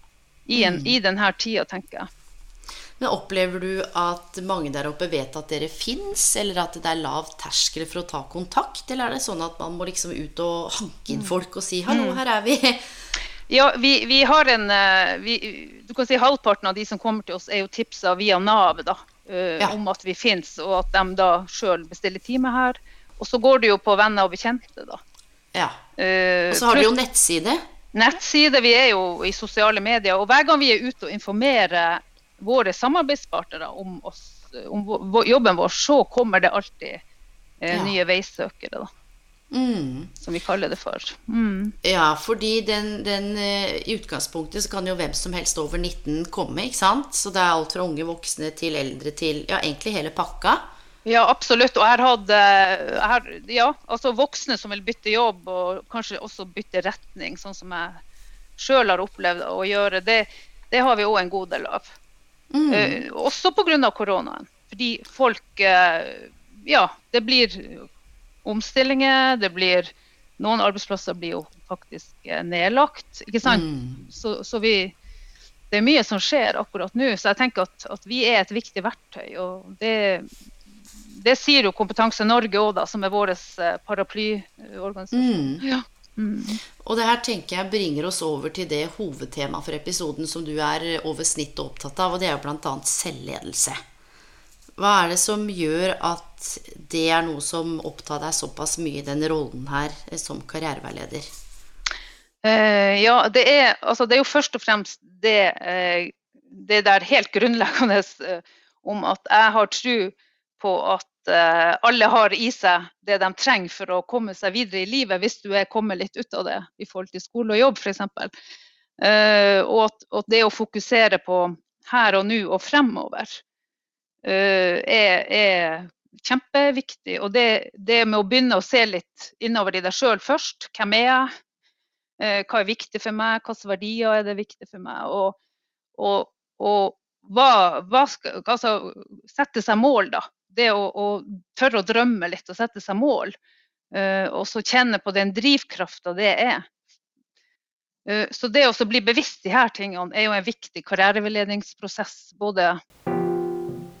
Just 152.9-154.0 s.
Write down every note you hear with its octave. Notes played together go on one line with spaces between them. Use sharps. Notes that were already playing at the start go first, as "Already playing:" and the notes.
F3 B3 G4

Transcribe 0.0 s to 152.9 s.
i, en, mm. i denne tida, tenker jeg. Men Opplever du at mange der oppe vet at dere fins, eller at det er lav terskel for å ta kontakt? Eller er det sånn at man må liksom ut og hanke inn mm. folk og si 'hallo, mm. her er vi'? Ja, vi, vi har en eh, vi, Du kan si halvparten av de som kommer til oss, er jo tipsa via Nav da, uh, ja. om at vi finnes, og at de da sjøl bestiller time her. Og så går det jo på venner og bekjente, da. Ja. Uh, og så har du jo nettside. Nettside. Vi er jo i sosiale medier. Og hver gang vi er ute og informerer våre samarbeidspartnere om, oss, om jobben vår, så kommer det alltid eh, ja. nye veisøkere. da. Mm. Som vi kaller det for. Mm. Ja, fordi den, den, eh, i utgangspunktet så kan jo hvem som helst over 19 komme, ikke sant? Så det er alt fra unge voksne til eldre til ja, egentlig hele pakka. Ja, absolutt. Og jeg har hatt ja, altså voksne som vil bytte jobb, og kanskje også bytte retning, sånn som jeg sjøl har opplevd å gjøre. Det, det har vi òg en god del av. Mm. Eh, også pga. koronaen. Fordi folk eh, Ja, det blir omstillinger. Det blir Noen arbeidsplasser blir jo faktisk eh, nedlagt. ikke sant? Mm. Så, så, vi Det er mye som skjer akkurat nå. Så jeg tenker at, at vi er et viktig verktøy. Og det, det sier jo Kompetanse Norge òg, som er vår eh, paraplyorganisasjon. Mm. Ja. Mm. Og det her tenker jeg bringer oss over til det hovedtemaet for episoden som du er over snittet opptatt av, og det er jo bl.a. selvledelse. Hva er det som gjør at det er noe som opptar deg såpass mye i den rollen her eh, som karriereveileder? Uh, ja, det er, altså, det er, jo først og fremst det, uh, det der helt grunnleggende uh, om at jeg har tro på at uh, alle har i seg det de trenger for å komme seg videre i livet, hvis du er kommet litt ut av det i forhold til skole og jobb f.eks. Uh, og at, at, det å fokusere på her og nå og fremover er, er, kjempeviktig. Og det, det, med å begynne å se litt innover i deg sjøl først. Hvem er jeg? Uh, hva er viktig for meg? Hvilke verdier er det viktig for meg? Og, og, og hva, hva skal, altså, sette seg mål, da det å, å, tørre å drømme litt og sette seg mål, uh, og så kjenne på den drivkrafta det er. Uh, så det å bli bevisst de her tingene er jo en viktig karriereveiledningsprosess, både